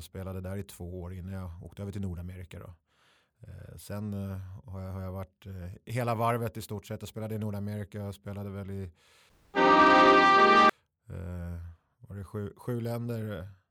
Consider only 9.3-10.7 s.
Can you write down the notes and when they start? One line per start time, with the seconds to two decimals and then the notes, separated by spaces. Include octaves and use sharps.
9.55 G2 F3 C4 D#4 G4
10.35 A#2 G#3 D#4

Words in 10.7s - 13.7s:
eh, var det sju, sju länder